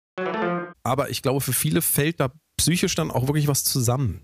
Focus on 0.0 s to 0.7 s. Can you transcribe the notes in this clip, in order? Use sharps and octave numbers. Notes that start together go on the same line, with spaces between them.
F#3
E3
A3
F3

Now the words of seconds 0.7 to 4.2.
Aber ich glaube, für viele fällt da psychisch dann auch wirklich was zusammen.